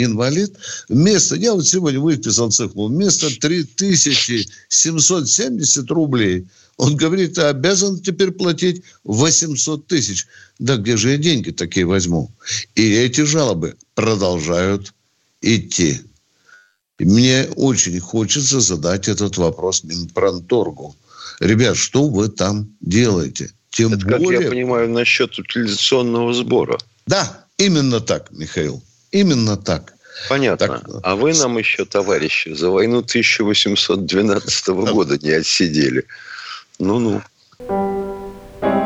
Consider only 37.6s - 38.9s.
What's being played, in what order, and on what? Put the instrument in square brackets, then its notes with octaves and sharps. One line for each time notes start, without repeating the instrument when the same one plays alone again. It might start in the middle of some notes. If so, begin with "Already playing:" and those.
Already playing: [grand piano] B3
[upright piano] G3
[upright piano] G3 [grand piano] G#3 C4 E4 G#4 C#5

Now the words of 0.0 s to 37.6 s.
инвалид, вместо, я вот сегодня выписал цифру, вместо 3770 рублей, он говорит, обязан теперь платить 800 тысяч. Да где же я деньги такие возьму? И эти жалобы продолжают идти. Мне очень хочется задать этот вопрос Минпромторгу. Ребят, что вы там делаете? Тем Это, более... как я понимаю, насчет утилизационного сбора. Да, именно так, Михаил. Именно так. Понятно. Так, а вы нам еще, товарищи, за войну 1812 года не отсидели. Ну-ну.